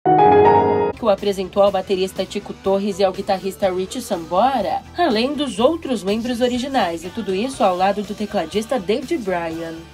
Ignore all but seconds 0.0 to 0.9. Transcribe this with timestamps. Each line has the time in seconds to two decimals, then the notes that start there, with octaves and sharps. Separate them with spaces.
0.05 D#3 F#4 F#5
0.18 G#4 G#5
0.25 F#2
0.32 G#4 G#5
0.44 A#4 A#5